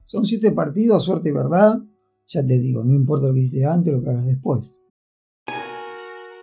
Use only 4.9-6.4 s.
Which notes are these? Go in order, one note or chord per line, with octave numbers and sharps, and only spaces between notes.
F#4 A#4 G#5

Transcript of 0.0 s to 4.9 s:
Son siete partidos, suerte y verdad. Ya te digo, no importa lo que hiciste antes o lo que hagas después.